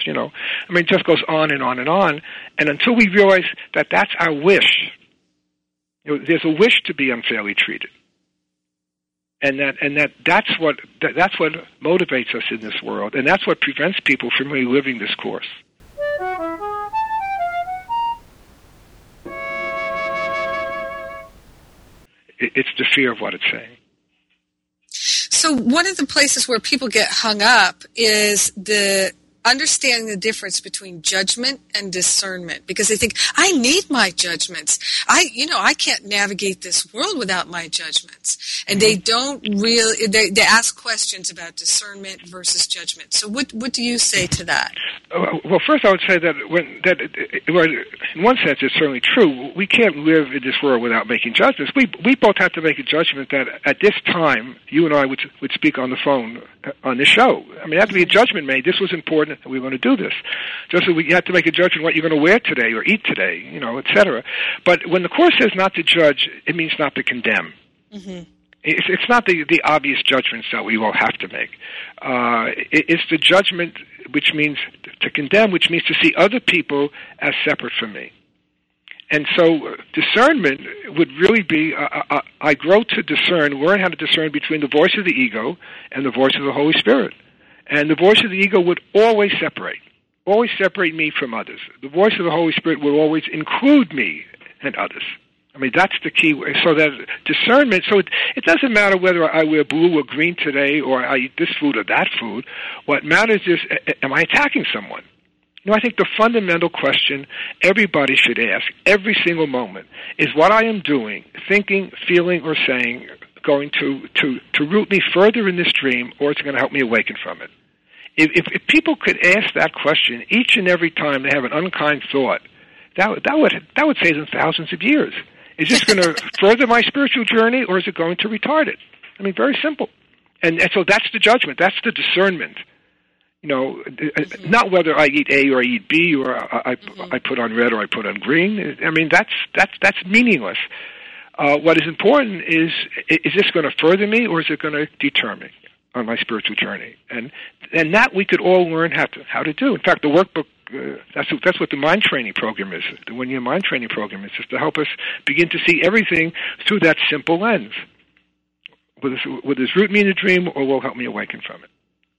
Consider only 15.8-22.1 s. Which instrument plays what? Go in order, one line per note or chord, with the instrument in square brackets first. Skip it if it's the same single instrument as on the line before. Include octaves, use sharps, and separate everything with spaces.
[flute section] D5
F#4
E4
G#4
A5
G5
F5
F#5
A#5
[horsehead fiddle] C#5 E5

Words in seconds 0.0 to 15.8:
You know, I mean, it just goes on and on and on. And until we realize that that's our wish, you know, there's a wish to be unfairly treated and that and that that's what that, that's what motivates us in this world, and that's what prevents people from really living this course.